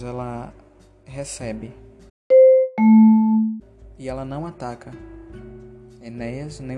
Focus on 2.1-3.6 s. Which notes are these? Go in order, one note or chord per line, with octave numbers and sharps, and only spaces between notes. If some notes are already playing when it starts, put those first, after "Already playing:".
C5
A3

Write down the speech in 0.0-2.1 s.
ela recebe